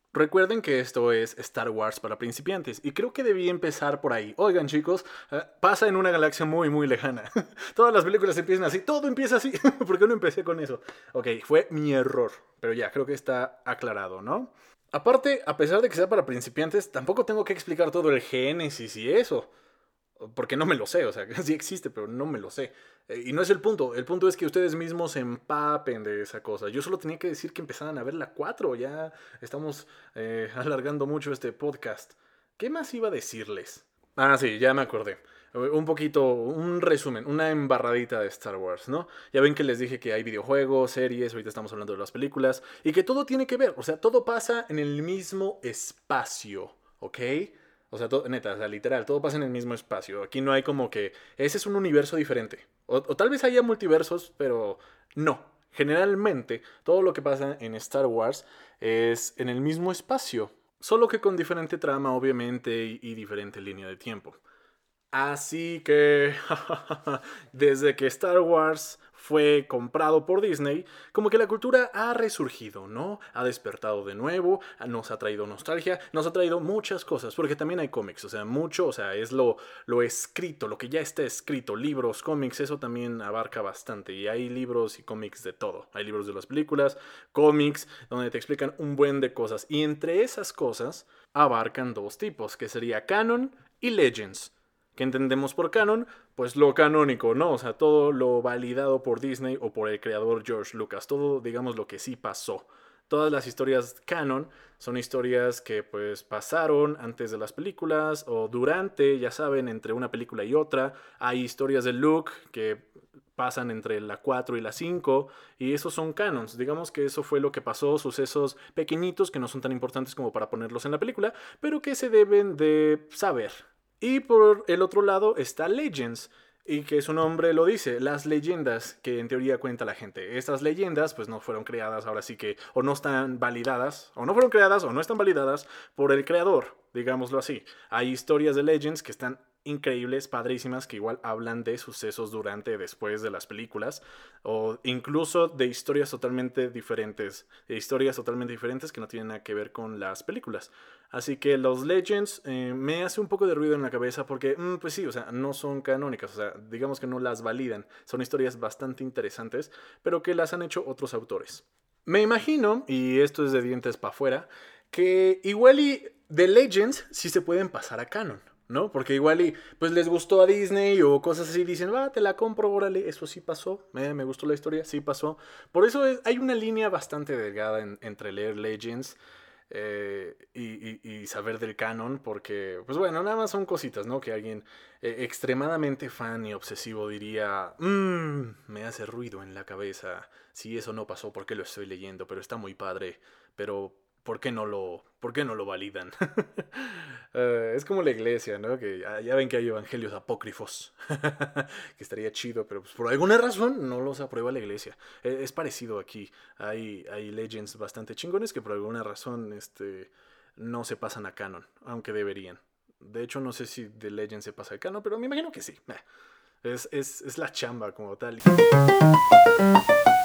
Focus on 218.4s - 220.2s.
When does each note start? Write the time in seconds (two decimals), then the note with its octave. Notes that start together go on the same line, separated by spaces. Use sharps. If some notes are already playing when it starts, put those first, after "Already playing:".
218.46 F3
218.58 A#4
218.72 C#3
218.88 G4
219.01 D#3
219.14 B5
219.32 F5
219.46 A#4
219.59 G3
219.75 A#5
219.89 D5
220.06 F#5